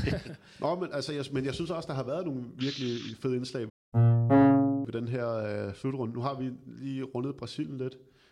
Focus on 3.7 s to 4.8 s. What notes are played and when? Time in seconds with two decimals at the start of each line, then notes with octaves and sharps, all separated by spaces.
3.94 A#2
4.30 C#3